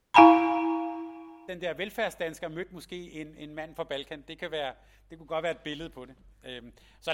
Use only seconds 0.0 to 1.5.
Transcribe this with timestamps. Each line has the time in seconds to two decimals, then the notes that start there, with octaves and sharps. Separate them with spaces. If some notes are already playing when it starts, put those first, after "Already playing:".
0.14 E4 F5 G#5 A#5 B5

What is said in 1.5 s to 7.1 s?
den der velfærdsdansker, mødte måske en, en mand fra Balkan. Det, kan være, det kunne godt være et billede på det. Øh, så